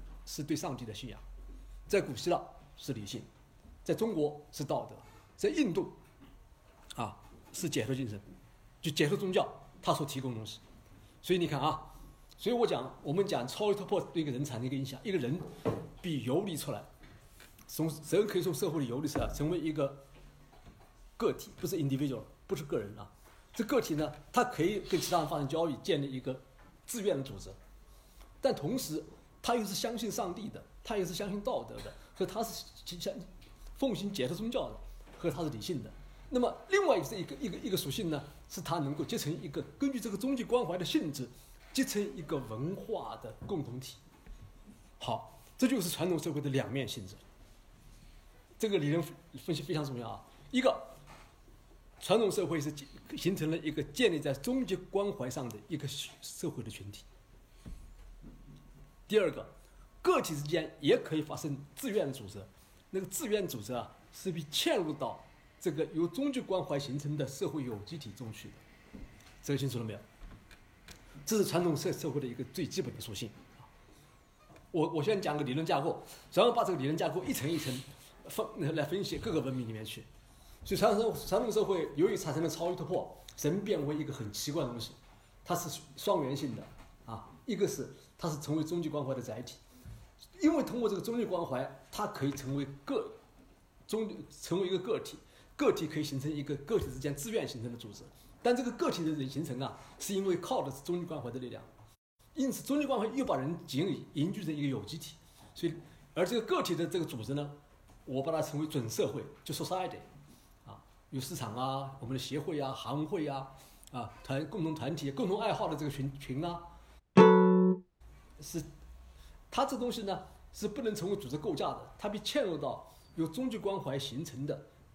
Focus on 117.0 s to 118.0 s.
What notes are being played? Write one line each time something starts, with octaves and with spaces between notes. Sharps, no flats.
F#3 A4 B4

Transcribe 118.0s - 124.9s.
是它这东西呢是不能成为组织构架的，它被嵌入到由终极关怀形成的